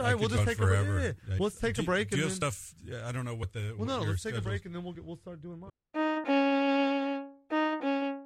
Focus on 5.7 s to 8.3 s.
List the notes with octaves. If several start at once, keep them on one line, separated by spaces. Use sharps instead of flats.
D#4
C#4
D#4
C#4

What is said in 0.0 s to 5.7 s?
all I right. could We'll just take a- forever. yeah, yeah. Let's take a break Do you and have then- stuff? I don't know what the. Well, no, let's take a break and then we'll get we'll start doing mine.